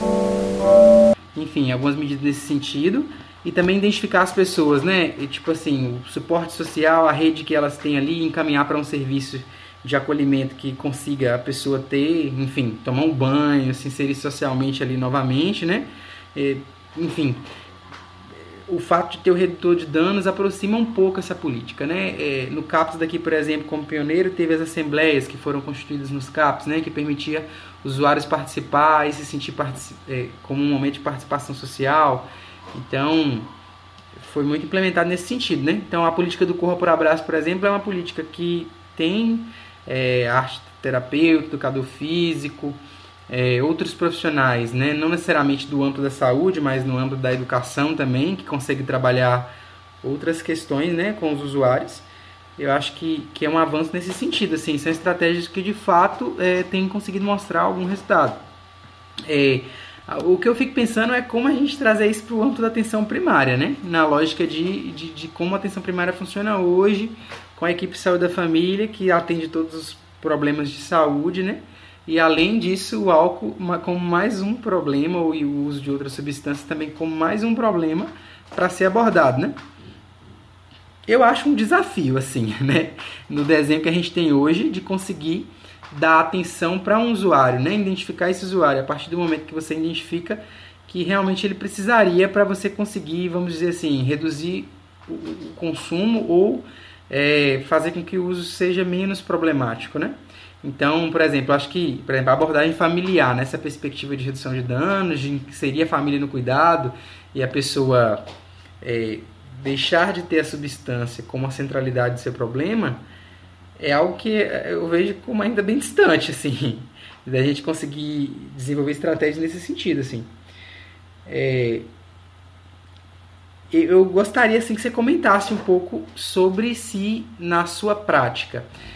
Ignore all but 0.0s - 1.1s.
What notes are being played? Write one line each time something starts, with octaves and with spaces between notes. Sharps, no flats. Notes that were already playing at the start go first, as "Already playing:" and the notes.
Already playing: G2 F#3 A3
A2 G3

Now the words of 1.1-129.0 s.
enfim, algumas medidas nesse sentido e também identificar as pessoas, né? E, tipo assim, o suporte social, a rede que elas têm ali, encaminhar para um serviço de acolhimento que consiga a pessoa ter, enfim, tomar um banho, se inserir socialmente ali novamente, né? E, enfim, o fato de ter o redutor de danos aproxima um pouco essa política, né? É, no CAPS daqui, por exemplo, como pioneiro, teve as assembleias que foram constituídas nos CAPS, né? Que permitia usuários participar e se sentir é, como um momento de participação social, então, foi muito implementado nesse sentido, né? Então, a política do Corra por Abraço, por exemplo, é uma política que tem é, arte terapeuta, educador físico, é, outros profissionais, né? Não necessariamente do âmbito da saúde, mas no âmbito da educação também, que consegue trabalhar outras questões, né, com os usuários. Eu acho que, que é um avanço nesse sentido, assim, são estratégias que de fato é, têm conseguido mostrar algum resultado. É, o que eu fico pensando é como a gente trazer isso para o âmbito da atenção primária, né? Na lógica de, de, de, como a atenção primária funciona hoje, com a equipe de saúde da família, que atende todos os problemas de saúde, né? E além disso, o álcool como mais um problema, ou o uso de outras substâncias também como mais um problema para ser abordado, né? Eu acho um desafio, assim, né? No desenho que a gente tem hoje, de conseguir dar atenção para um usuário, né? Identificar esse usuário a partir do momento que você identifica que realmente ele precisaria para você conseguir, vamos dizer assim, reduzir o, consumo ou é, fazer com que o uso seja menos problemático, né? Então, por exemplo, acho que por exemplo, a abordagem familiar, nessa perspectiva de redução de danos, de inserir a família no cuidado e a pessoa é, deixar de ter a substância como a centralidade do seu problema, é algo que eu vejo como ainda bem distante, assim, da gente conseguir desenvolver estratégias nesse sentido, assim. É, eu gostaria assim que você comentasse um pouco sobre se na sua prática,